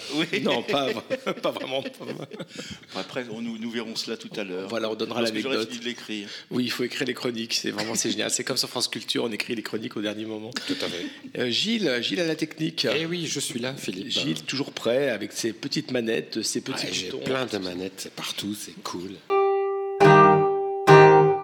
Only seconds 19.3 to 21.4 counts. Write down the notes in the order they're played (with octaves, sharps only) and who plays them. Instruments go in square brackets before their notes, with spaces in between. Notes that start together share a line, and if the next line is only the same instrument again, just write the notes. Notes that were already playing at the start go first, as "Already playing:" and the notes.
Already playing: [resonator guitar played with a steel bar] G4
G2 D#3 G4
G#2 D#3 G4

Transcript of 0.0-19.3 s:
Oui. Non, pas, pas vraiment. Après, on, nous, nous verrons cela tout à l'heure. Voilà, on donnera l'anecdote. fini de l'écrire. Oui, il faut écrire les chroniques. C'est vraiment c'est génial. C'est comme sur France Culture, on écrit les chroniques au dernier moment. Tout à fait. Euh, Gilles, Gilles à la technique. Eh oui, je suis là Philippe. Gilles, toujours prêt avec ses petites manettes, ses petits Ouais, J'ai plein de manettes, c'est partout, c'est cool.